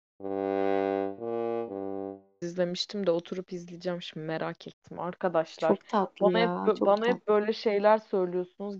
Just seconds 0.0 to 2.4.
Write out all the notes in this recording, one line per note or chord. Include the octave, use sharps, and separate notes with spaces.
G2
A#2
G2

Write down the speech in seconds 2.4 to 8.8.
izlemiştim de oturup izleyeceğim şimdi merak ettim. Arkadaşlar Çok tatlı bana ya. hep Çok bana tatlı. hep böyle şeyler söylüyorsunuz.